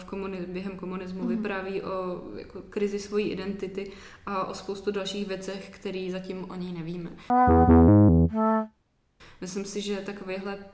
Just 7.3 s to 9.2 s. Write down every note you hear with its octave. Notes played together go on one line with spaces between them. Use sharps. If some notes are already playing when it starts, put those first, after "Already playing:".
Already playing: B3
E2
E2
G#2
E2
A3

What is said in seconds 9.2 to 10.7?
Myslím si, že takovýhle